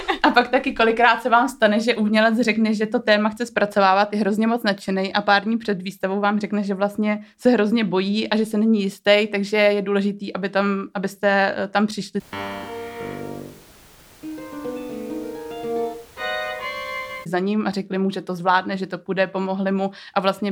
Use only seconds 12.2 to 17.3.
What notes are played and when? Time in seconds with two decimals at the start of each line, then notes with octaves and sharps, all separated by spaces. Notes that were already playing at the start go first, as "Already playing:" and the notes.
12.33 G2 G3 A#3
12.67 A#4
12.99 G1
14.23 D#4
14.38 C5
14.52 D4
14.64 B3
14.76 A5
14.89 A3
15.10 D#4
15.23 A#4
15.35 G#5
15.51 F5
15.63 A#3
15.76 A4
16.17 B4 C5 D#5 F#5 F#6
16.59 C5 D5 C6 C#6